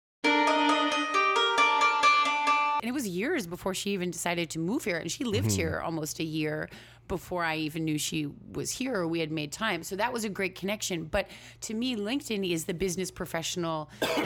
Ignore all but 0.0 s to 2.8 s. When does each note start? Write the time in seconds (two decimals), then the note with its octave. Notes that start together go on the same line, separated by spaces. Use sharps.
0.24 D4 A#4
0.47 D#5
0.57 D4
0.69 D#5
0.92 D#5
1.14 G4
1.36 A#4
1.58 D4
1.81 D4
2.03 D4
2.25 D4
2.47 D4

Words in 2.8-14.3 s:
And it was years before she even decided to move here. And she lived here almost a year before I even knew she was here or we had made time. So that was a great connection. But to me, LinkedIn is the business professional